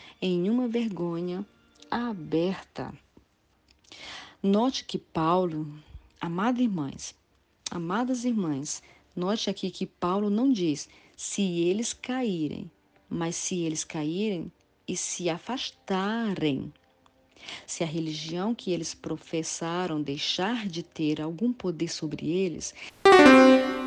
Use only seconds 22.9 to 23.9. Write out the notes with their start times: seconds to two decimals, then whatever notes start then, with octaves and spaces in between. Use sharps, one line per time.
23.05 G4
23.12 F#4
23.19 D4
23.26 C4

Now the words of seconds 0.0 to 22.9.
em uma vergonha aberta. Note que Paulo, amadas irmãs, amadas irmãs, note aqui que Paulo não diz se eles caírem, mas se eles caírem e se afastarem. Se a religião que eles professaram deixar de ter algum poder sobre eles,